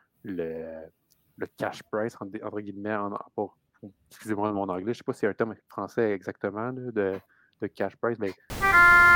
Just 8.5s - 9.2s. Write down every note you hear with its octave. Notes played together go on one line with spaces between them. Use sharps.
G4
F4